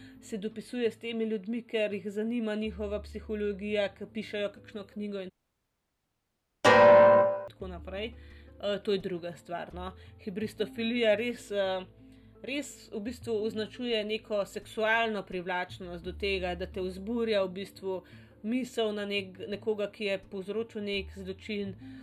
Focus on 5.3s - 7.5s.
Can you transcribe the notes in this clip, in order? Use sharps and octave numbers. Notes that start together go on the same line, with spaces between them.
A2 G3 A#3 B4 C5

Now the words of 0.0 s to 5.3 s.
se dopisuje s temi ljudmi, ker jih zanima njihova psihologija, ki pišajo kakšno knjigo in